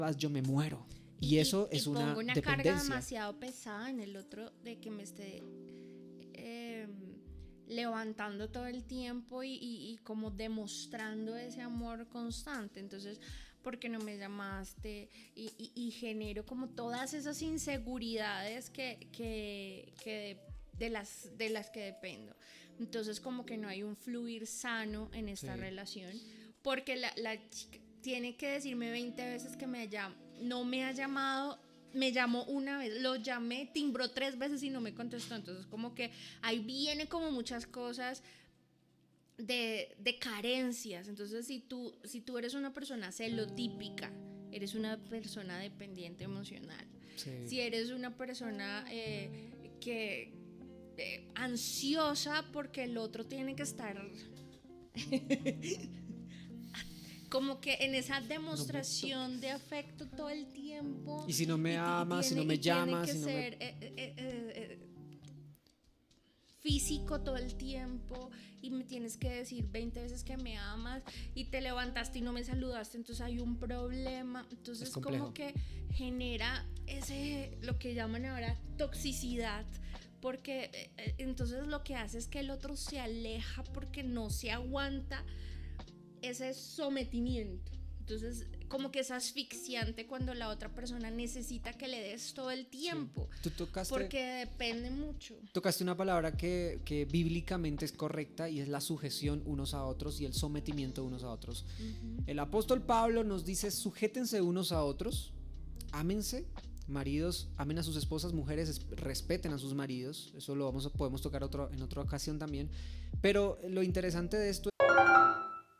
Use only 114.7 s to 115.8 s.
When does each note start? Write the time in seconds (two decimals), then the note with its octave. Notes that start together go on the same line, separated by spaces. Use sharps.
114.80 C#5
114.89 F6
114.98 G5
115.06 F6
115.15 E6